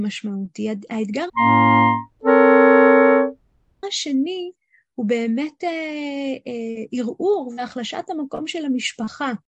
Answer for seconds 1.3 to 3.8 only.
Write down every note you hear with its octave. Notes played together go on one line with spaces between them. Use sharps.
A2 A#3 C#4 A#5 C6
C4 A4 A#4 C#5